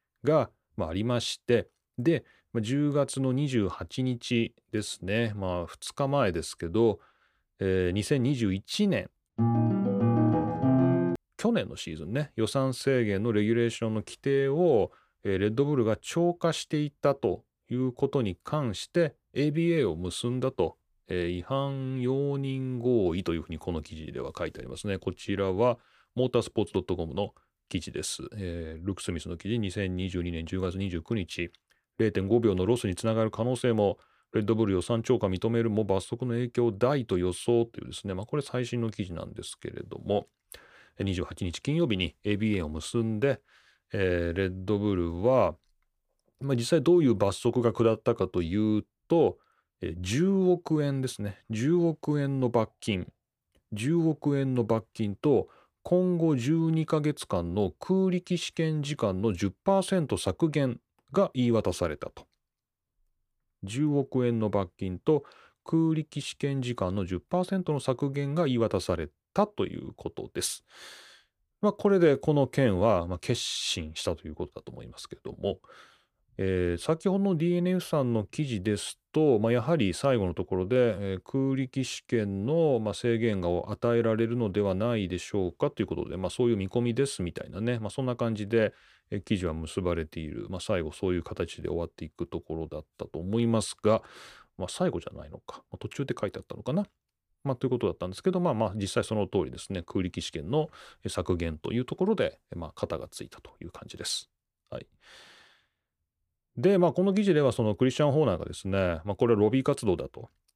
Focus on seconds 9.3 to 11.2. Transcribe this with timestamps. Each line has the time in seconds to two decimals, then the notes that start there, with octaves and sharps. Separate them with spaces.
9.38 A#2
9.55 D#4
9.70 G3
9.85 B3
10.00 A#2
10.16 D#4
10.32 E2
10.47 E2
10.62 C3
10.78 F3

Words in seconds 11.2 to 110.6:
去年のシーズンね、予算制限のレギュレーションの規定を、えー、レッドブルが超過していたということに関して、ABA を結んだと、えー、違反容認合意というふうにこの記事では書いてありますね。こちらは モータースポーツ .com の 記事です。えー、ルックスミスの記事2022年10月29日 0.5秒のロスにつながる可能性も レッドブル予算超過認めるも罰則の影響大と予想というですね、まあこれ最新の記事なんですけれども、28日金曜日に ABA を結んで、えー、レッドブルは、まあ、実際どういう罰則が下ったかというと、えー、10億円ですね。10億円の罰金。10億円の罰金と、今後12ヶ月間の空力試験時間の10%削減 が言い渡されたと。10億円の罰金と 空力試験時間の10%の削減が言い渡されたということです。まあ、これでこの件は、ま決心したということだと思いますけれども、えー、先ほどの DNF さんの記事ですと、まあ、やはり最後のところで、えー、空力試験の、まあ、制限が与えられるのではないでしょうかということで、まあ、そういう見込みですみたいなね、まあ、そんな感じで、えー、記事は結ばれている、まあ、最後そういう形で終わっていくところだったと思いますが、まあ、最後じゃないのか、まあ、途中で書いてあったのかな。まあ、ということだったんですけど、まあまあ実際その通りですね、空力試験の削減というところで、まあ、肩がついたという感じです。はい。で、まあ、この記事ではそのクリスチャン・ホーナーがですね、まあ、これはロビー活動だと。